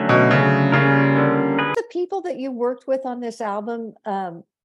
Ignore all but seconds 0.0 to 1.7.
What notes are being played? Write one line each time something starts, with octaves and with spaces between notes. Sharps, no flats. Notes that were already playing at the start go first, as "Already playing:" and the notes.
Already playing: D3 F#3 A3 C#4
B2
C#3
C#3 G3 A#3 C#4 F4 A#4
D3
G#4 B4